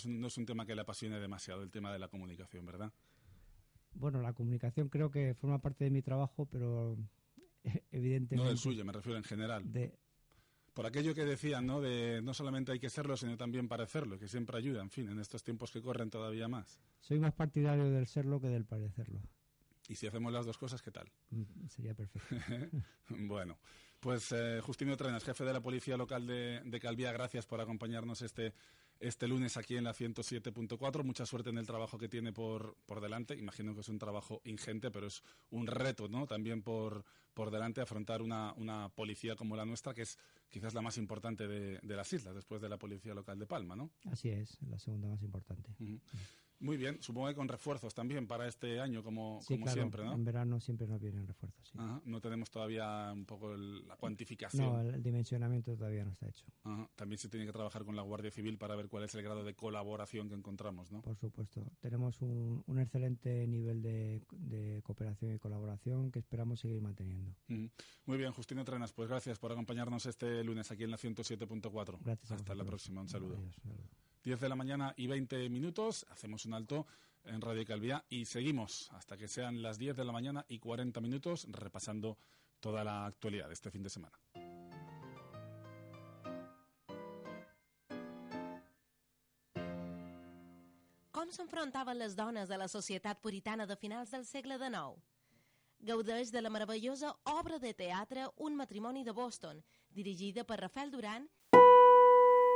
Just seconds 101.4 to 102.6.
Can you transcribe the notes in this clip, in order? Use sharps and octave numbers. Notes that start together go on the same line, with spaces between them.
B4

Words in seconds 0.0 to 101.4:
es, no es un tema que le apasione demasiado el tema de la comunicación, ¿verdad? Bueno, la comunicación creo que forma parte de mi trabajo, pero evidentemente... No del suyo, me refiero en general. De, por aquello que decían, ¿no? De no solamente hay que serlo, sino también parecerlo, que siempre ayuda, en fin, en estos tiempos que corren todavía más. Soy más partidario del serlo que del parecerlo. Y si hacemos las dos cosas, ¿qué tal? Mm, sería perfecto. bueno, pues eh, Justino Trenas, jefe de la Policía Local de, de Calvía, gracias por acompañarnos este este lunes aquí en la 107.4. Mucha suerte en el trabajo que tiene por, por delante. Imagino que es un trabajo ingente, pero es un reto, ¿no? También por, por delante afrontar una, una policía como la nuestra, que es quizás la más importante de, de, las islas, después de la policía local de Palma, ¿no? Así es, la segunda más importante. Muy bien, supongo que con refuerzos también para este año, como, como siempre, ¿no? En verano siempre nos vienen refuerzos, sí. No tenemos todavía un poco la cuantificación. No, el, dimensionamiento todavía no está hecho. También se tiene que trabajar con la Guardia Civil para ver cuál es el grado de colaboración que encontramos, ¿no? Por supuesto. Tenemos un, un excelente nivel de, de, cooperación y colaboración que esperamos seguir manteniendo. Muy bien, Justino Trenas, pues gracias por acompañarnos este lunes aquí en la 107.4. Gracias. Hasta la próxima, un saludo. Adiós, saludo. 10 de la mañana y 20 minutos. Hacemos un alto en Radio Calvía y seguimos hasta que sean las 10 de la mañana y 40 minutos repasando toda la actualidad de este fin de semana. Com s'enfrontaven les dones de la societat puritana de finals del segle XIX? Gaudeix de la meravellosa obra de teatre Un matrimoni de Boston, dirigida per Rafael Duran